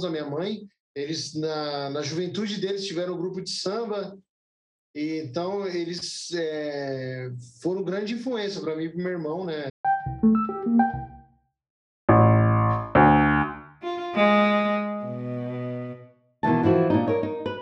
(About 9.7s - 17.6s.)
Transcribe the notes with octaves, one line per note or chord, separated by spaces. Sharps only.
G5
C2
A3
E6
G4
A#3
G5
C2
A1
D2
F4
G#3
B2
B2 D#3 E3 A5
E3 F3 E4 F#4
A#2 D4 D#4
A#4 C#5
D#4
B4